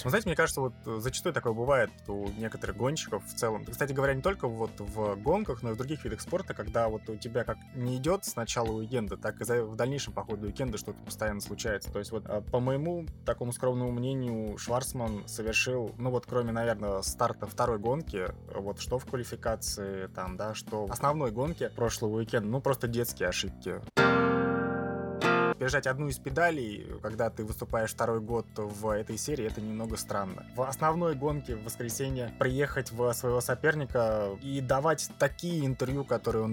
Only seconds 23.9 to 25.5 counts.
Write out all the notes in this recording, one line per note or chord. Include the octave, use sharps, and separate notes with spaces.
F2 C3 G3 A#3
C3 F3 A#3